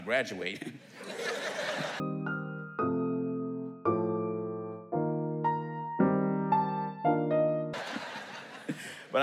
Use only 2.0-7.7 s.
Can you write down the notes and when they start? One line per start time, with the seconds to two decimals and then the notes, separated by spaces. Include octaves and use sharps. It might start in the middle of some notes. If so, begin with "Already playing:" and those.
Already playing: D#3 G3 C4 D#6
2.26 F6
2.79 C3 F3 A3 D#6
3.85 A2 F3 A3 D6
4.92 D#3 A#3 F4
5.44 A#5
5.99 D#3 G3 C4
6.52 A5
7.04 D#3 A#3 D4 F4 F5
7.31 D#5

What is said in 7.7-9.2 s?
but